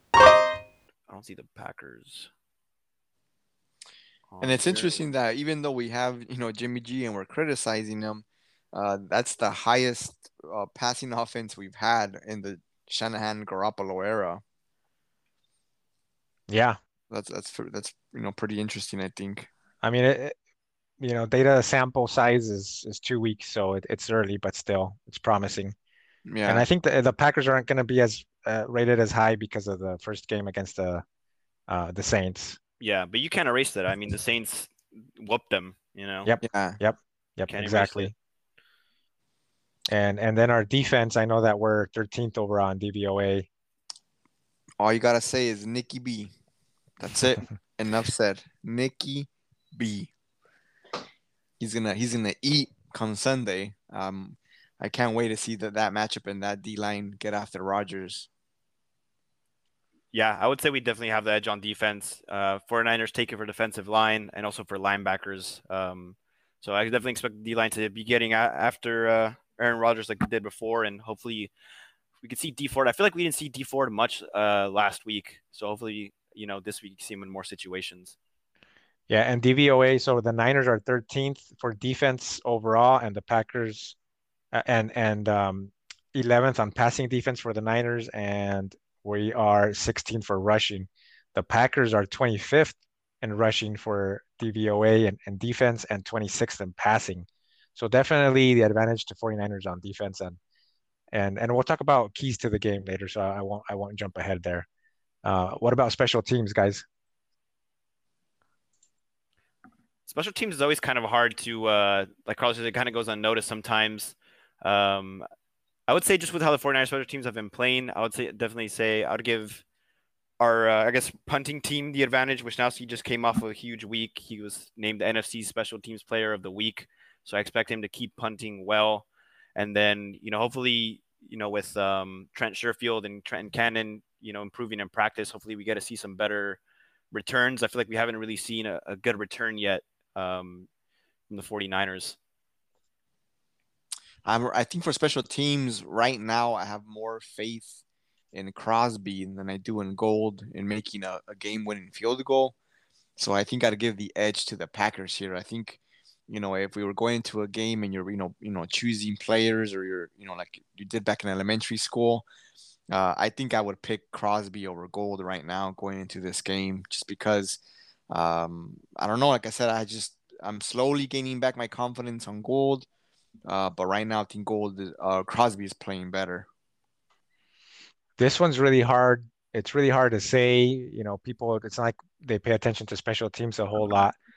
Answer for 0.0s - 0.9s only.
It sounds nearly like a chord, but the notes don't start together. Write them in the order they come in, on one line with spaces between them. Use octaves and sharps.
A#5 C#6 C5 D6 D#5